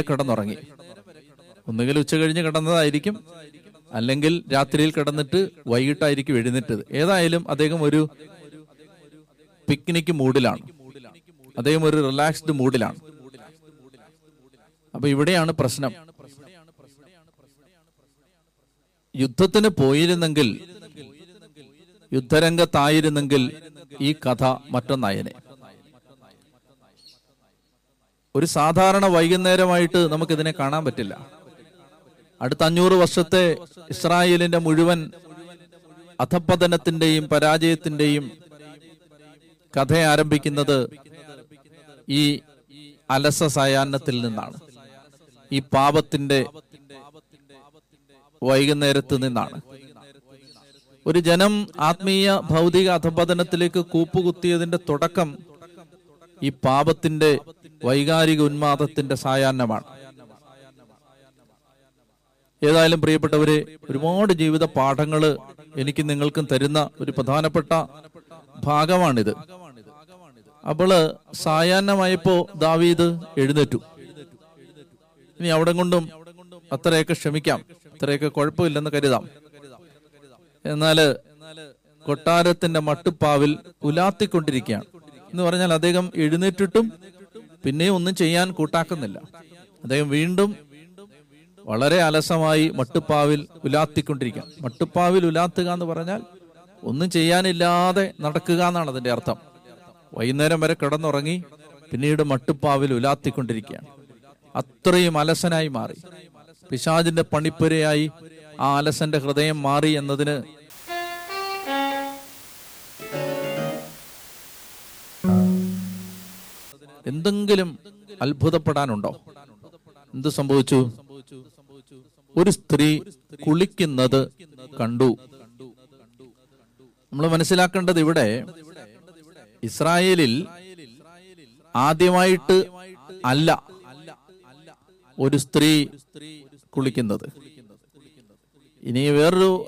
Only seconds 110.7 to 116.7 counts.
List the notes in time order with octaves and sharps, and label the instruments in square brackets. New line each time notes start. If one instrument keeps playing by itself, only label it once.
[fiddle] F4
G4
C#4
[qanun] A4 E5
D3 C#4 F#4 B4
C#4 A4
G#3 F5
D#3 A#3 D#5
[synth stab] G#2 F#3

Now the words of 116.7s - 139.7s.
എന്തെങ്കിലും അത്ഭുതപ്പെടാനുണ്ടോ? എന്ത് സംഭവിച്ചു? ഒരു സ്ത്രീ കുളിക്കുന്നത് കണ്ടു. നമ്മൾ മനസ്സിലാക്കേണ്ടത് ഇവിടെ ഇസ്രായേലിൽ ആദ്യമായിട്ട് അല്ല ഒരു സ്ത്രീ കുളിക്കുന്നത്. ഇനി വേറൊരു